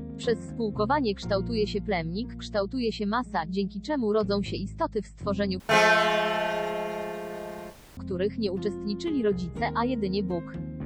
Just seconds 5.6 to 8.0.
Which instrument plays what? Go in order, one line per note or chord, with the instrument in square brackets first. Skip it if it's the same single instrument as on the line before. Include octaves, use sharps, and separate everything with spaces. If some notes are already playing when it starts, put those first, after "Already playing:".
[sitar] F3 G#3 A3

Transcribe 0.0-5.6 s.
Przez spółkowanie kształtuje się plemnik, kształtuje się masa, dzięki czemu rodzą się istoty w stworzeniu